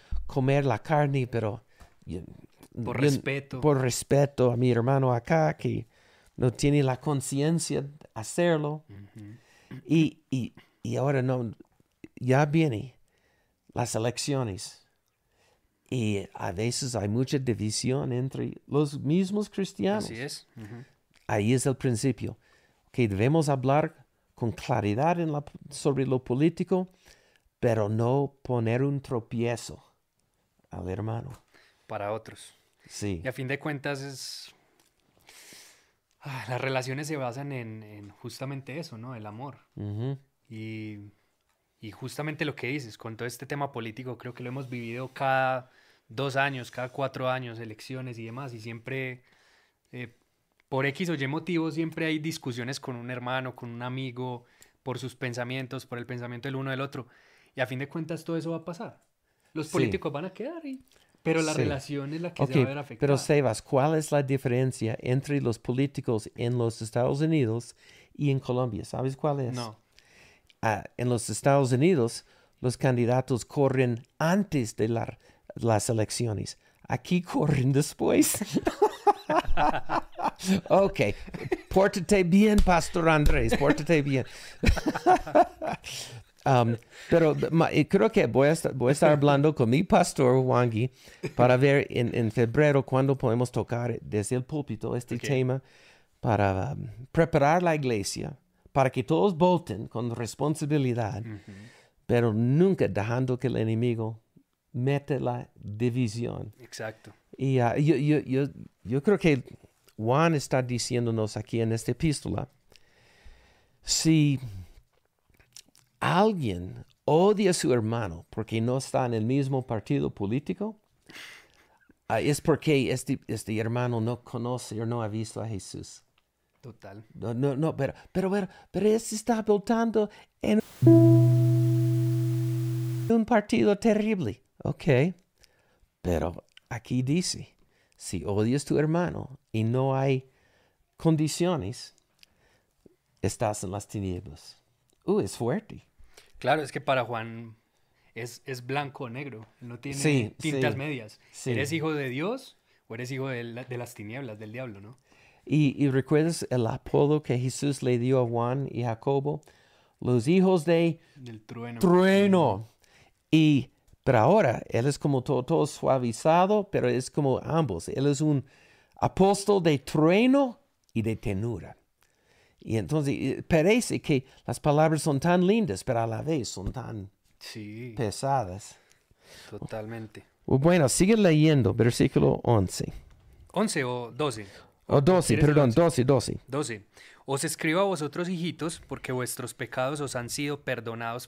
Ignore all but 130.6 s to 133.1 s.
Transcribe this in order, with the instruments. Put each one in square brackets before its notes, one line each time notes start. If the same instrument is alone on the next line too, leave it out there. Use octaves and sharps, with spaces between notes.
[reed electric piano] B2 E4